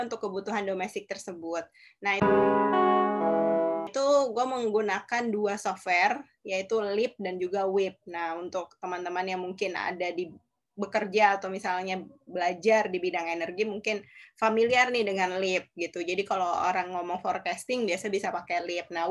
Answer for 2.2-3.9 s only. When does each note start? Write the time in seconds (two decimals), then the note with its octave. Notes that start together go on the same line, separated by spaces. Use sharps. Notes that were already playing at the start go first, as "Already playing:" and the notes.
2.22 G#3 C#4 G4 B4
2.72 F#4
3.20 E3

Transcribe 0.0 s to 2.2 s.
untuk kebutuhan domestik tersebut. Nah,